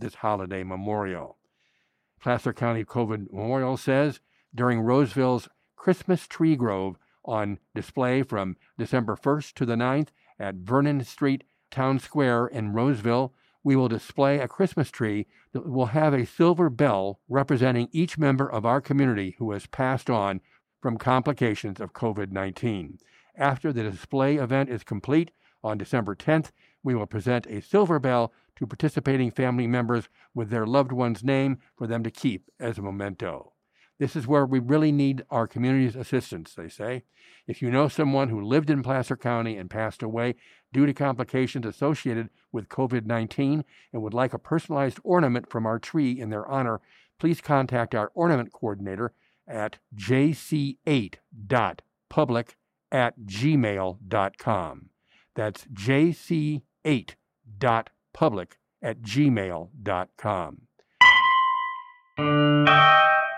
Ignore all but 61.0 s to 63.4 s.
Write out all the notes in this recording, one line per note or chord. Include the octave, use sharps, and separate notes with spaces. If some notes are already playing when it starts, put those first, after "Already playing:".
B5 C6
D3
D#5 E5 G5 C#6